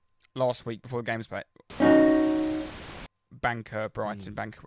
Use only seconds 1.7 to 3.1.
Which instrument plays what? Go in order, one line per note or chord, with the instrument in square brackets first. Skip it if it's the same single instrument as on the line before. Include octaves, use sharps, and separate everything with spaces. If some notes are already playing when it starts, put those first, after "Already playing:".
[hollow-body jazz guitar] C#4 D#4 F#4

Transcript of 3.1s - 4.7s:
Banker, Brighton, Mm. Banker.